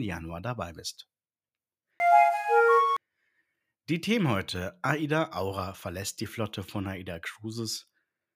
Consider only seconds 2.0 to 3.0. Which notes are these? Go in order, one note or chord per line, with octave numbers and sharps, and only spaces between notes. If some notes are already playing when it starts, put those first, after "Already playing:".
Already playing: F5
G#5
G#5
A#4
C#6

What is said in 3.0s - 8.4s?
Die Themen heute: AIDA Aura verlässt die Flotte von AIDA Cruises,